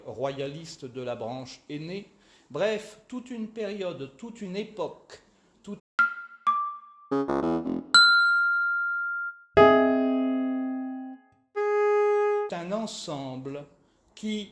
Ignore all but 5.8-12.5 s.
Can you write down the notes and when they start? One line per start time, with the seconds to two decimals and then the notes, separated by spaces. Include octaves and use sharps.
5.99 F6
6.47 D6
7.11 C#3
7.28 C#2
7.42 E2
7.65 F1
7.94 F6
9.57 C4 G#4 D#5 E5
11.57 G#4